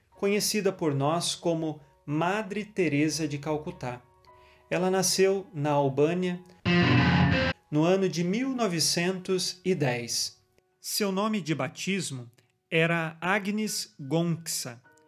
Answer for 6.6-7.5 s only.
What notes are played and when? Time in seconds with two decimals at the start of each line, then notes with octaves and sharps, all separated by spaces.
6.66 F3
6.82 B2 D3
6.97 F2 C#3
7.32 E2 C4